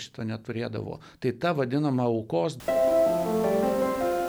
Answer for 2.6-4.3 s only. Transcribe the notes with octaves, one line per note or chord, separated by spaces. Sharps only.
C4 E5
E4
F3
A3
G3 D5
C4
C4 C5
F4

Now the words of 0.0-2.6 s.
šito neturėdavo. Tai ta vadinama aukos